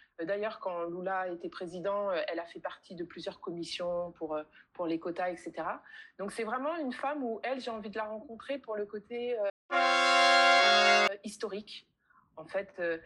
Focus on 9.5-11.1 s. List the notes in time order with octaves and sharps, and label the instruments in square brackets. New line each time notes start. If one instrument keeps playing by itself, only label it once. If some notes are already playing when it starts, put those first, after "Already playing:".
[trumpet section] C4 F4 C#5 F5
G#3 D#4 F#4